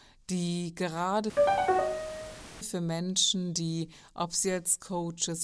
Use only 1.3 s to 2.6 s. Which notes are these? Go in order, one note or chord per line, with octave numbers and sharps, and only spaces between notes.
D5
G5
F#5
F#4
D#5